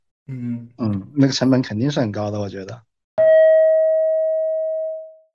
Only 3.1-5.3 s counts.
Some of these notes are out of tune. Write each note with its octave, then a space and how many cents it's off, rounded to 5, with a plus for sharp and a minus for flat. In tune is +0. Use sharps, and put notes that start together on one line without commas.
D#5 +40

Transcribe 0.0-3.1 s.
嗯嗯，那个成本肯定是很高的，我觉得，